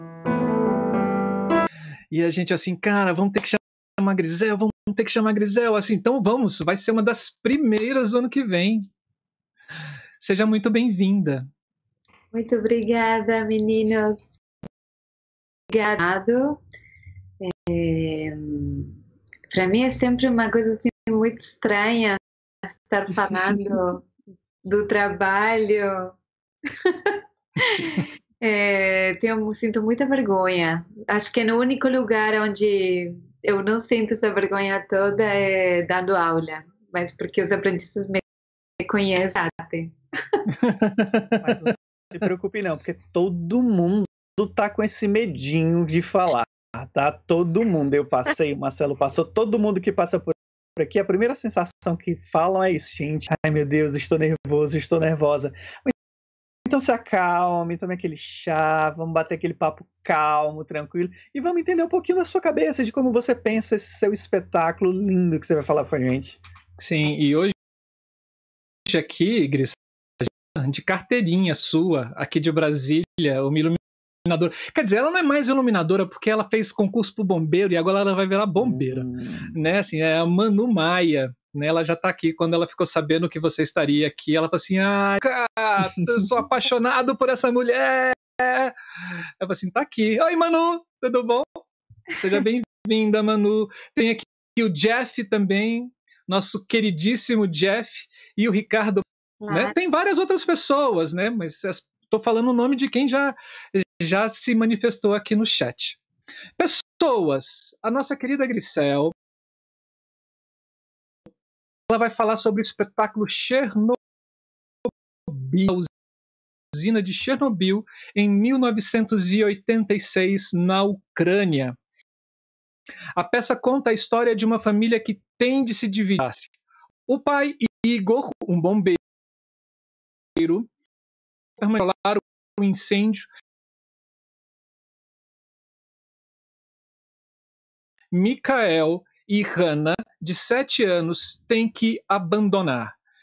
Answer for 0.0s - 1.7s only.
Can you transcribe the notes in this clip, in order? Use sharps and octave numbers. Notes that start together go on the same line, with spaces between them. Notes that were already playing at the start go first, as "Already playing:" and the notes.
Already playing: E3
A2 E3 B3
B3
A3
G3
A3
G3
E4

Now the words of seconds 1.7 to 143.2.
E a gente assim, cara, vamos ter que chamar a Grisel, vamos ter que chamar a Grisel. Assim, então vamos, vai ser uma das primeiras do ano que vem. Seja muito bem-vinda. Muito obrigada, meninos. Obrigado. É, Para mim é sempre uma coisa assim, muito estranha estar falando do trabalho. É, tenho, sinto muita vergonha. Acho que é no único lugar onde eu não sinto essa vergonha toda é dando aula, mas porque os aprendizes me conhecem. Mas não se preocupe não, porque todo mundo tá com esse medinho de falar, tá? Todo mundo, eu passei, o Marcelo passou, todo mundo que passa por aqui, a primeira sensação que falam é isso, gente. Ai meu Deus, estou nervoso, estou nervosa. Então se acalme, tome aquele chá, vamos bater aquele papo calmo, tranquilo, e vamos entender um pouquinho da sua cabeça, de como você pensa esse seu espetáculo lindo que você vai falar pra gente. Sim, e hoje aqui, Gris, de carteirinha sua, aqui de Brasília, uma iluminadora. Quer dizer, ela não é mais iluminadora porque ela fez concurso pro bombeiro e agora ela vai virar bombeira, hum. né? Assim, é a Manu Maia, né, ela já está aqui. Quando ela ficou sabendo que você estaria aqui, ela falou assim: ah, cara, eu sou apaixonado por essa mulher. Eu falei assim: tá aqui. Oi, Manu, tudo bom? Seja bem-vinda, Manu. Tem aqui o Jeff também, nosso queridíssimo Jeff, e o Ricardo. Ah. Né? Tem várias outras pessoas, né? Mas estou falando o nome de quem já, já se manifestou aqui no chat. Pessoas, a nossa querida Grisel, ela vai falar sobre o espetáculo Chernobyl, a usina de Chernobyl, em 1986, na Ucrânia. A peça conta a história de uma família que tem de se dividir. O pai, Igor, um bombeiro, controlar o incêndio. Mikael e Hannah, de sete anos, tem que abandonar.